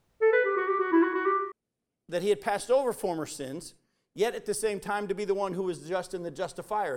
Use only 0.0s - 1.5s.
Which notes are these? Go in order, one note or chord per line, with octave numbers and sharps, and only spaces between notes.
A4
B4
G4
F#4
G4
F#4
E4
F#4
F#4
G4